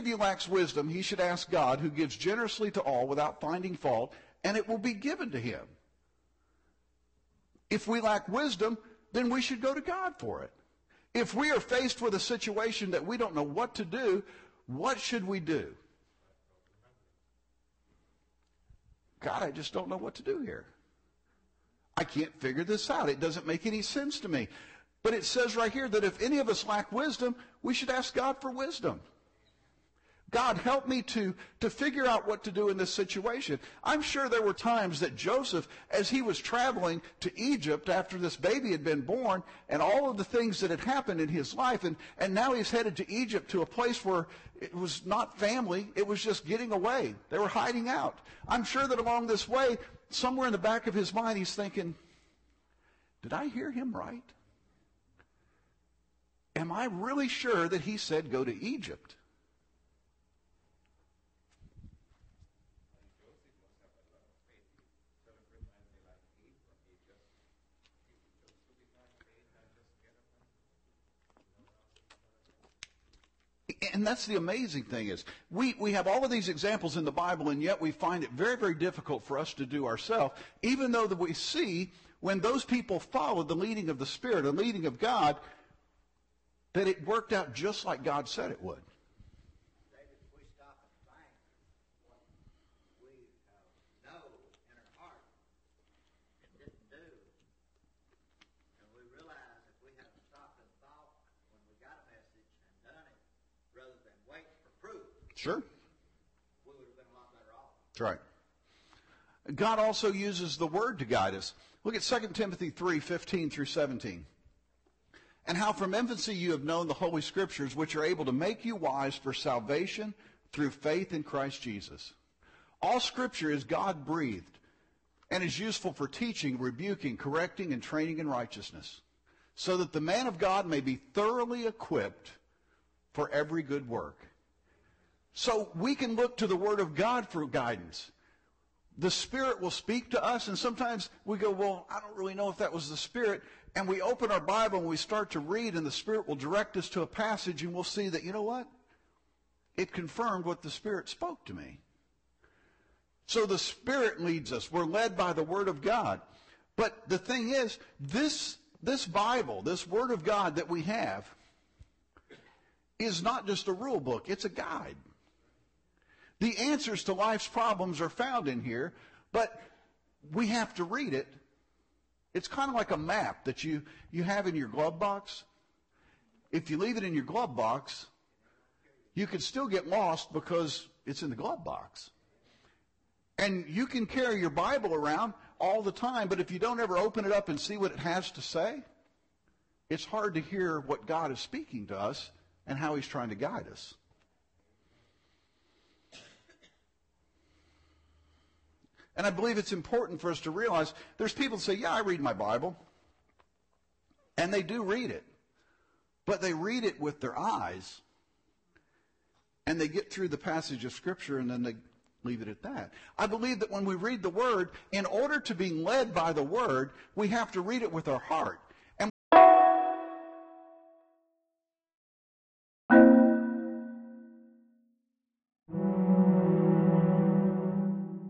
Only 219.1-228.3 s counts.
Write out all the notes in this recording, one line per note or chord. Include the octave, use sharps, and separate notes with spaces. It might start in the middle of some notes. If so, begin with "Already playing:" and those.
E4 F#4
A#3 C4 E4 C5 D#5
E3 F#3 G3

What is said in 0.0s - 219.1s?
of you lacks wisdom, he should ask God, who gives generously to all without finding fault, and it will be given to him. If we lack wisdom, then we should go to God for it. If we are faced with a situation that we don't know what to do, what should we do? God, I just don't know what to do here. I can't figure this out. It doesn't make any sense to me. But it says right here that if any of us lack wisdom, we should ask God for wisdom. God, help me to, to figure out what to do in this situation. I'm sure there were times that Joseph, as he was traveling to Egypt after this baby had been born and all of the things that had happened in his life, and, and now he's headed to Egypt to a place where it was not family, it was just getting away. They were hiding out. I'm sure that along this way, somewhere in the back of his mind, he's thinking, did I hear him right? Am I really sure that he said go to Egypt? And that's the amazing thing is we, we have all of these examples in the Bible and yet we find it very, very difficult for us to do ourselves, even though that we see when those people followed the leading of the Spirit, the leading of God, that it worked out just like God said it would. David, we stop and think what we know in our heart and didn't do, and we realize if we had stopped and thought when we got a message and done it, rather than wait for proof, Sure. we would have been a lot better off. That's right. God also uses the word to guide us. Look at 2 Timothy 3, 15 through 17. And how from infancy you have known the Holy Scriptures, which are able to make you wise for salvation through faith in Christ Jesus. All Scripture is God breathed and is useful for teaching, rebuking, correcting, and training in righteousness, so that the man of God may be thoroughly equipped for every good work. So we can look to the Word of God for guidance. The Spirit will speak to us, and sometimes we go, Well, I don't really know if that was the Spirit. And we open our Bible and we start to read, and the Spirit will direct us to a passage, and we'll see that, you know what? It confirmed what the Spirit spoke to me. So the Spirit leads us. We're led by the Word of God. But the thing is, this, this Bible, this Word of God that we have, is not just a rule book, it's a guide. The answers to life's problems are found in here, but we have to read it. It's kind of like a map that you, you have in your glove box. If you leave it in your glove box, you could still get lost because it's in the glove box. And you can carry your Bible around all the time, but if you don't ever open it up and see what it has to say, it's hard to hear what God is speaking to us and how He's trying to guide us. And I believe it's important for us to realize there's people that say, yeah, I read my Bible. And they do read it. But they read it with their eyes. And they get through the passage of Scripture and then they leave it at that. I believe that when we read the Word, in order to be led by the Word, we have to read it with our heart. And